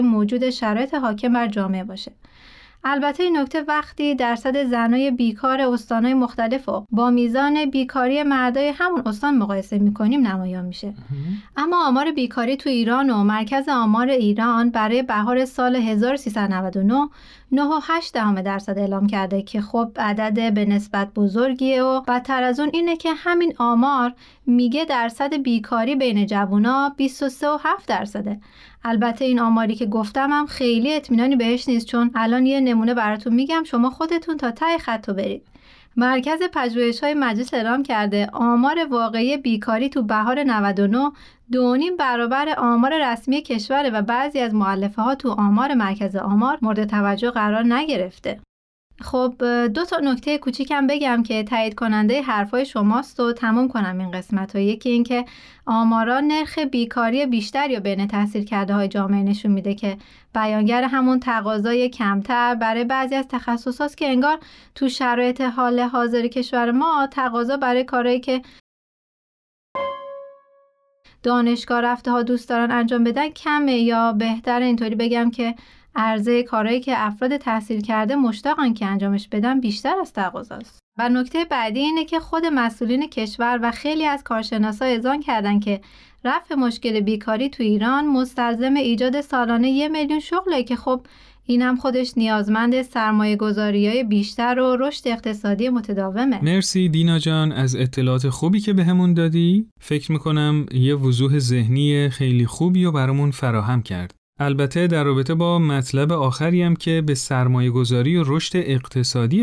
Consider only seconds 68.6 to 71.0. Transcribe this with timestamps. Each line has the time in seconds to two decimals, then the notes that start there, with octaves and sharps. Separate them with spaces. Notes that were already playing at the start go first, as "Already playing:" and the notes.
69.75 C#5 C6